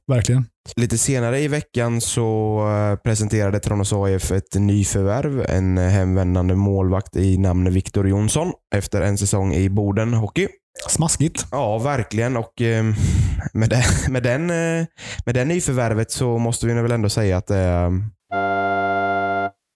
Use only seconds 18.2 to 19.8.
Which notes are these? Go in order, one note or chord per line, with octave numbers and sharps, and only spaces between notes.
G2 F5